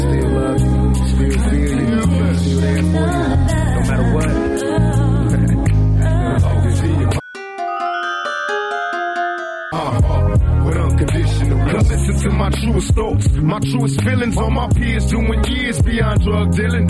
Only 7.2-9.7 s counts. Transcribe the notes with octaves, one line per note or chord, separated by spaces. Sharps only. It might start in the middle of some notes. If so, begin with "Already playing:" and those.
Already playing: F#6
G4
F4
D#6
F4 E6
F6
F#6
D5 G6
D5
G#4 G#6
F5
F#6
F4 G6
F4 A6
E5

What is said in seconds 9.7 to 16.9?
To my truest thoughts, my truest feelings. All my peers doing years beyond drug dealing.